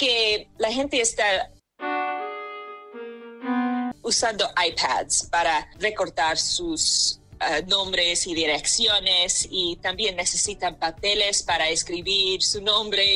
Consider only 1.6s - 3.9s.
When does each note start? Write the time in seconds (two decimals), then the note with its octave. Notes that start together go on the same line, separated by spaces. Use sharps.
1.80 D4 F#4
2.19 G#4
2.93 A#3
3.41 B3 C4